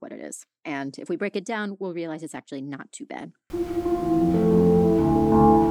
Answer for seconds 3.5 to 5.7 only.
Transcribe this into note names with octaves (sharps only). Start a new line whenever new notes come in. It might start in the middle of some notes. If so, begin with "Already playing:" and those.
F4
F4
F4
E3
F2
A3
F2
A3
E4
D2
A3
D2
E3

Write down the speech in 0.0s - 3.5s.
what it is. And if we break it down, we'll realize it's actually not too bad.